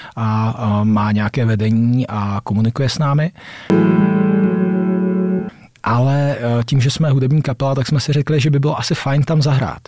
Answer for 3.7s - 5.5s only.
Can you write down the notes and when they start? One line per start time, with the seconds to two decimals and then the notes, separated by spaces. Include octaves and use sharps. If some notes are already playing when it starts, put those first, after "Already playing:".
Already playing: A2 E3 F#3 G#3
3.98 G3
4.44 F#3